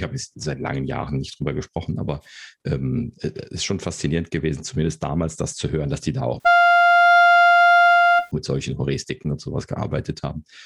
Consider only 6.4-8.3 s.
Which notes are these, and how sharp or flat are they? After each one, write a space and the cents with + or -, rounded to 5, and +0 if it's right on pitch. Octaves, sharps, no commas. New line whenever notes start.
F5 -5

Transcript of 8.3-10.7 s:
mit solchen Heuristiken und sowas gearbeitet haben.